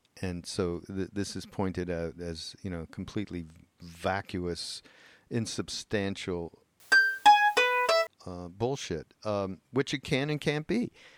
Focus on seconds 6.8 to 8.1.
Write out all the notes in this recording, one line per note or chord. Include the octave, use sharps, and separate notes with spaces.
G6
G#5
B4
E5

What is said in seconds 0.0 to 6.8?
And so th- this is pointed out as, you know, completely vacuous, insubstantial